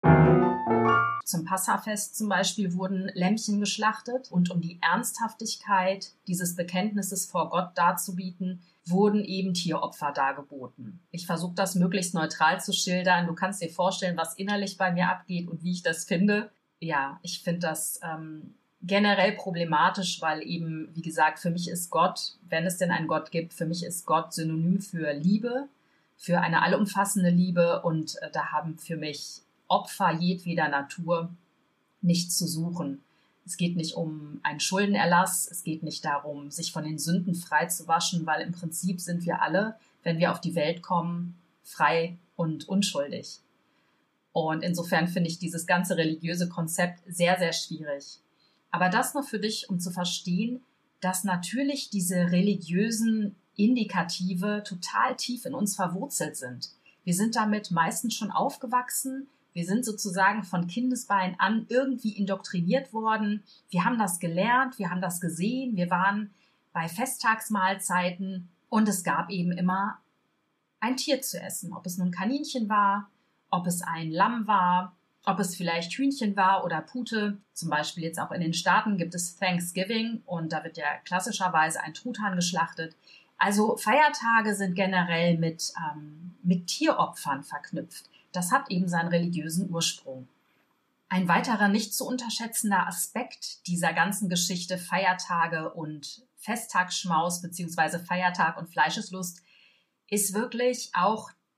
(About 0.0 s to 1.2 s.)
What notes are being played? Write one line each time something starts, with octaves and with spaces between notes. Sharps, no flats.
E2 C3 D#3 E3 F#3
F#3 B3 F4
A5
A#2 A4
C#6 D6 F6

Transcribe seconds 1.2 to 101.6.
Zum Passafest zum Beispiel wurden Lämmchen geschlachtet und um die Ernsthaftigkeit dieses Bekenntnisses vor Gott darzubieten, wurden eben Tieropfer dargeboten. Ich versuche das möglichst neutral zu schildern. Du kannst dir vorstellen, was innerlich bei mir abgeht und wie ich das finde. Ja, ich finde das ähm, generell problematisch, weil eben, wie gesagt, für mich ist Gott, wenn es denn einen Gott gibt, für mich ist Gott synonym für Liebe, für eine allumfassende Liebe und äh, da haben für mich Opfer jedweder Natur nichts zu suchen. Es geht nicht um einen Schuldenerlass, es geht nicht darum, sich von den Sünden frei zu waschen, weil im Prinzip sind wir alle, wenn wir auf die Welt kommen, frei und unschuldig. Und insofern finde ich dieses ganze religiöse Konzept sehr, sehr schwierig. Aber das nur für dich, um zu verstehen, dass natürlich diese religiösen Indikative total tief in uns verwurzelt sind. Wir sind damit meistens schon aufgewachsen. Wir sind sozusagen von Kindesbein an irgendwie indoktriniert worden. Wir haben das gelernt, wir haben das gesehen, wir waren bei Festtagsmahlzeiten und es gab eben immer ein Tier zu essen. Ob es nun Kaninchen war, ob es ein Lamm war, ob es vielleicht Hühnchen war oder Pute. Zum Beispiel jetzt auch in den Staaten gibt es Thanksgiving und da wird ja klassischerweise ein Truthahn geschlachtet. Also Feiertage sind generell mit, ähm, mit Tieropfern verknüpft. Das hat eben seinen religiösen Ursprung. Ein weiterer nicht zu unterschätzender Aspekt dieser ganzen Geschichte Feiertage und Festtagsschmaus beziehungsweise Feiertag und Fleischeslust ist wirklich auch